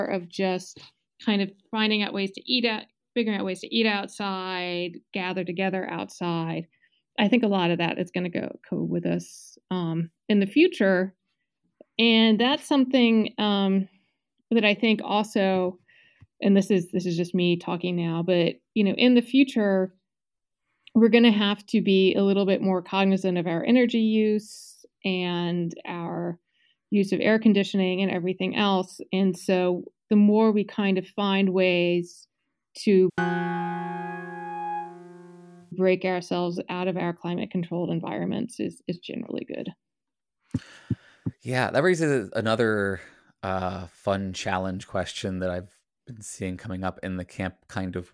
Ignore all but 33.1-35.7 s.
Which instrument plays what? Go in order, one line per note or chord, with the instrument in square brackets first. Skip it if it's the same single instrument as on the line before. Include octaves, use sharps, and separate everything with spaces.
[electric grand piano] F3 F#4 F#6 [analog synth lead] G#5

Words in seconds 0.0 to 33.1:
of just kind of finding out ways to eat out, figuring out ways to eat outside, gather together outside. I think a lot of that is going to go go with us um, in the future, and that's something um, that I think also, and this is this is just me talking now, but you know, in the future, we're going to have to be a little bit more cognizant of our energy use and our use of air conditioning and everything else. And so the more we kind of find ways to